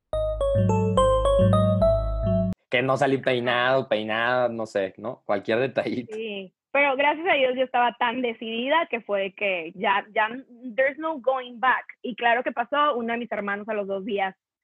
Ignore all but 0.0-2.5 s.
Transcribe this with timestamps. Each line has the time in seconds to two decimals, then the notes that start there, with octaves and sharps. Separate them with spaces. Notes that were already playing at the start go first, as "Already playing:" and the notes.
0.13 G#1 D#5
0.41 C#5
0.55 G#2 F#3
0.69 A4
0.97 G#1 C5
1.25 C#5
1.39 G#2 F#3
1.53 D#5
1.81 G#1 E5
2.23 G#2 F#3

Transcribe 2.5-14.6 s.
que no salí peinado, peinada, no sé, ¿no? Cualquier detallito. Sí, pero gracias a Dios yo estaba tan decidida que fue que ya, ya, there's no going back. Y claro que pasó, uno de mis hermanos a los dos días,